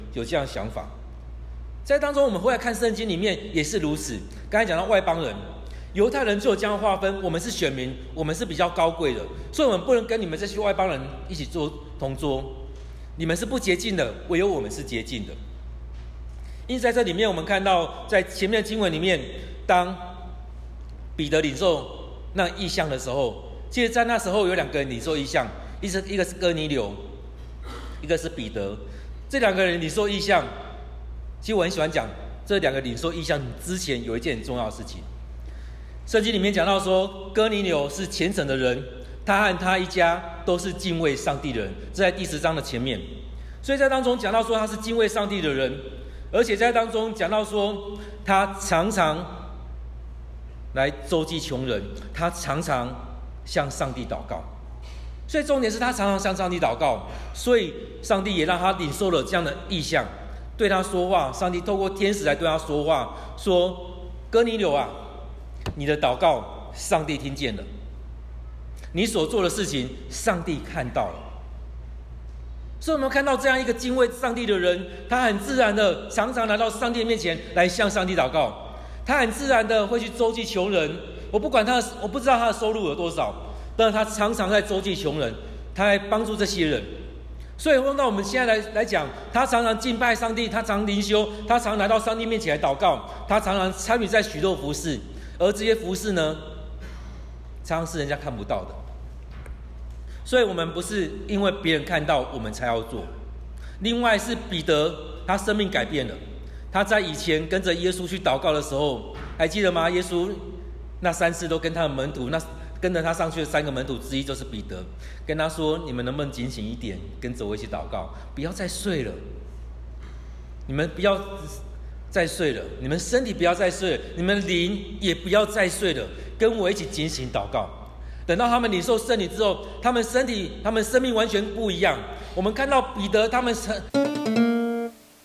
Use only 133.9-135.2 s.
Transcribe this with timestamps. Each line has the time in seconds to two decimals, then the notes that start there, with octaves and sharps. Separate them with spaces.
133.94 C#4
134.05 D4
134.15 D4
134.26 A3
134.36 A#3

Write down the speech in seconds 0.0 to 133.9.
有这样想法。在当中，我们会来看圣经里面也是如此。刚才讲到外邦人。犹太人就有这样划分，我们是选民，我们是比较高贵的，所以我们不能跟你们这些外邦人一起坐同桌。你们是不洁净的，唯有我们是洁净的。因此在这里面，我们看到在前面的经文里面，当彼得领受那异象的时候，其实在那时候有两个人领受异象，一是一个是哥尼流，一个是彼得。这两个人领受异象，其实我很喜欢讲这两个领受异象之前有一件很重要的事情。圣经里面讲到说，哥尼流是虔诚的人，他和他一家都是敬畏上帝的人，这在第十章的前面。所以在当中讲到说他是敬畏上帝的人，而且在当中讲到说他常常来周济穷人，他常常向上帝祷告。所以重点是他常常向上帝祷告，所以上帝也让他领受了这样的异象，对他说话。上帝透过天使来对他说话，说：“哥尼流啊。”你的祷告，上帝听见了；你所做的事情，上帝看到了。所以我们看到这样一个敬畏上帝的人，他很自然的常常来到上帝面前来向上帝祷告，他很自然的会去周济穷人。我不管他的，我不知道他的收入有多少，但是他常常在周济穷人，他来帮助这些人。所以用到我们现在来来讲，他常常敬拜上帝，他常灵修，他常来到上帝面前来祷告，他常常参与在许多服事，而这些服事呢，常常是人家看不到的。所以我们不是因为别人看到我们才要做。另外是彼得，他生命改变了。他在以前跟着耶稣去祷告的时候，还记得吗？耶稣那三次都跟他的门徒那。跟着他上去的三个门徒之一就是彼得，跟他说：“你们能不能警醒一点，跟着我一起祷告，不要再睡了。你们不要再睡了，你们身体不要再睡，你们灵也不要再睡了，跟我一起警醒祷告。等到他们领受圣礼之后，他们身体、他们生命完全不一样。我们看到彼得他们生